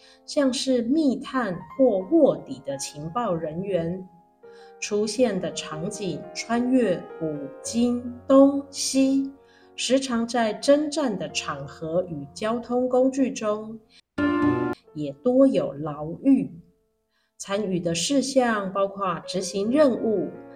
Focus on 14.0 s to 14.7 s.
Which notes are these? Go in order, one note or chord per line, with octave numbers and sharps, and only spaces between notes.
D4 F4
B2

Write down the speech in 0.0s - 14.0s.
像是密探或卧底的情报人员。出现的场景穿越古今东西，时常在征战的场合与交通工具中，